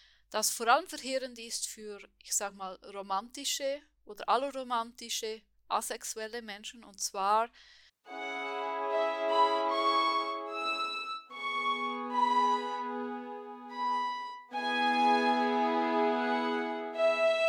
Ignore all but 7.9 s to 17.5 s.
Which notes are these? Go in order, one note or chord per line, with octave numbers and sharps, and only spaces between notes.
C#4 E4 G#4 F#5
E5
B5
C#6
E6
B3 G#4 C#6
B5
B5
B3 E4 G#4 G#5
F#5
E5